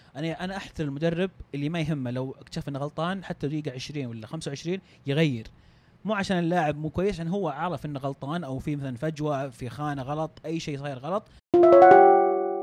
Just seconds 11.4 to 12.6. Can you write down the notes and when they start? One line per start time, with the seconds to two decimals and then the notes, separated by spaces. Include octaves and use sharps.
11.54 F4
11.63 E5
11.72 C#5
11.82 F#5
11.91 G4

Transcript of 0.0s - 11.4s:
أنا أنا أحترم المدرب اللي ما يهمه لو اكتشف إنه غلطان حتى دقيقة 20 ولا 25 يغير. مو عشان اللاعب مو كويس عشان هو عارف إنه غلطان أو في مثلا فجوة في خانة غلط أي شيء صاير غلط